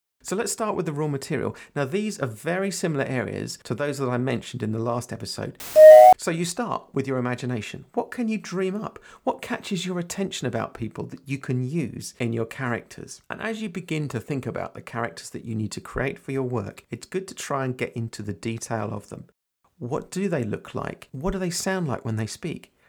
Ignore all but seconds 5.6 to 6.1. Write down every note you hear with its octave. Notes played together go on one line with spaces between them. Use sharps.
D#5
F#5